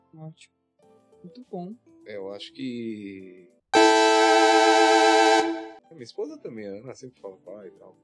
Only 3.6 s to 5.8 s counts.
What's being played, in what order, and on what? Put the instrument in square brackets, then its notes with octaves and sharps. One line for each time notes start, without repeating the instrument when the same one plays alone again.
[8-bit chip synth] E4 A4 G5